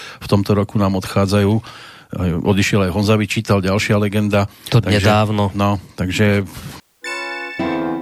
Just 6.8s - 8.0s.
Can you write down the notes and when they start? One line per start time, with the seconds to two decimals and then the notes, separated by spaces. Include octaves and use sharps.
7.04 C#4 F4 B4 A6 C#7 E7
7.59 E2 D3 C4 E4 F4 C5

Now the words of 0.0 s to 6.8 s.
v tomto roku nám odchádzajú odišiel aj Honza Vyčítal, ďalšia legenda. To takže, nedávno. No, takže